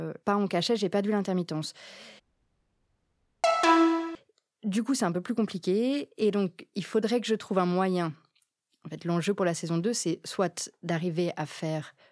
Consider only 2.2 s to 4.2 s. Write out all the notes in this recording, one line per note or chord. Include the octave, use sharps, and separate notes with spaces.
E5
E4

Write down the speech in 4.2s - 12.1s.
Du coup, c'est un peu plus compliqué. Et donc, il faudrait que je trouve un moyen. En fait, l'enjeu pour la saison 2, c'est soit d'arriver à faire